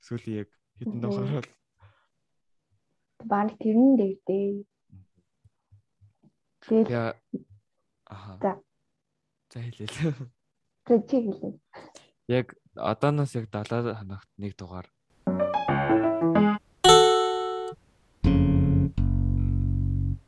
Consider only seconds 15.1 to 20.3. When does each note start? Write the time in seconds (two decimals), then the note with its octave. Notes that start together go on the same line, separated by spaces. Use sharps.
15.27 F#2
15.40 D5
15.54 G#5
15.68 C#2
15.89 A2
16.03 E4
16.21 E3
16.35 G#3
16.85 F#4 A4
18.24 F#1 F2 C#3
18.98 F#1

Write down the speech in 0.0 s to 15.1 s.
Сүүлийн яг хэдэн дугаар бол баг тэрэн дээр дээ. Тэгээд ааа. За. За хэлээ. За чи хэлээ яг одооноос яг 70 хоногт нэг дугаар